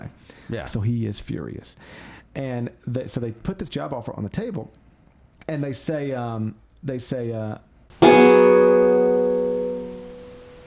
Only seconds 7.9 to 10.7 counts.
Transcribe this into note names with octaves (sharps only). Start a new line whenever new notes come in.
F#3 B3 G#4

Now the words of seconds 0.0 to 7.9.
thing. Yeah. So he is furious. And they, so they put this job offer on the table, and they say, um, they say, uh,